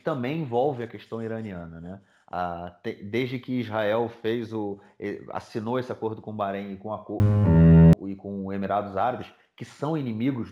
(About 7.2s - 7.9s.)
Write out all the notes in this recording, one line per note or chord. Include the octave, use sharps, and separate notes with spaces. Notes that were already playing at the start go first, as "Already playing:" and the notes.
Already playing: G#2
E2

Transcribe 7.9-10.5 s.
e com os Emirados Árabes, que são inimigos